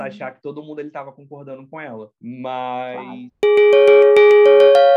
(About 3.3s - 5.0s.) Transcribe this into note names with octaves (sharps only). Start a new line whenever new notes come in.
G#4
G#4
C#5
G#4
G#4
G#4
G#4
C#5
C#5
F5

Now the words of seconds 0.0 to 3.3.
achar que todo mundo estava concordando com ela, mas claro.